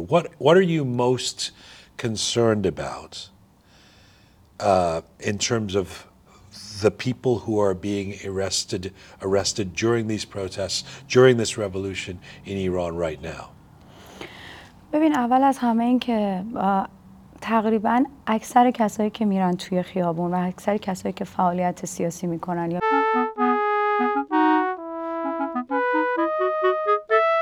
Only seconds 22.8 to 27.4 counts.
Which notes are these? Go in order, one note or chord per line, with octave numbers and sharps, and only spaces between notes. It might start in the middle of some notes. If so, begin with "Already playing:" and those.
Already playing: A4
C#4
B3
B3 G#4
B3
C#4
D#4 F#4
E4
C#4
C#4
B3
C#4 B4
D#4
E4 D#5
F#4
F#4
G#4
A4 E5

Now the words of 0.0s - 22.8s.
What, what are you most concerned about uh, in terms of the people who are being arrested arrested during these protests, during this revolution in Iran right now? ببین اول از همه این که تقریبا اکثر کسایی که میرن توی خیابون و اکثر کسایی که فعالیت سیاسی می‌کنن یا